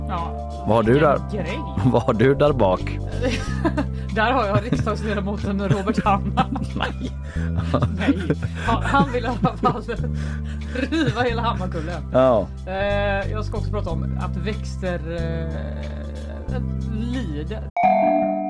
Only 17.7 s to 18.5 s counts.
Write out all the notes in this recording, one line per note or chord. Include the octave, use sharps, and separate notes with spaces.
F5
G3 E5 F#5
A#3 D4
G3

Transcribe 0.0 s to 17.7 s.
Ja. Vad har du där? Vad har du där bak? Där har jag riksdagsledamoten Robert Hammar. Nej. Nej, han, han vill i alla fall riva hela Hammarkullen. Ja, Eh, jag ska också prata om att växter eh, lider.